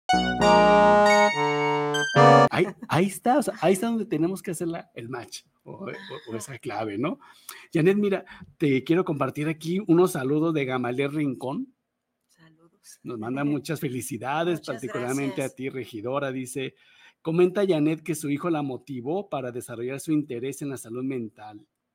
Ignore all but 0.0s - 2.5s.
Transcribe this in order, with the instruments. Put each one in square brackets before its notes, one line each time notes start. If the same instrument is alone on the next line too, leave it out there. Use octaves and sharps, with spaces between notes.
[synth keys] B1 F#5
[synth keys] A#1 A#5 D6 [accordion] G#3
[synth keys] A#5 C#7
[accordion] D3
[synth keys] G6
[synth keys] C#3 [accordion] A#3 B3 D5